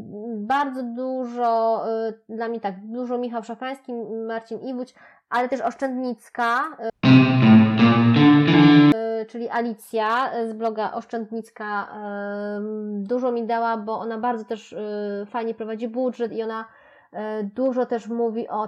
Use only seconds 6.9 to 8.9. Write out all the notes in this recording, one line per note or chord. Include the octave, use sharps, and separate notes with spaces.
C3
A2
A#2
D3
E3
D3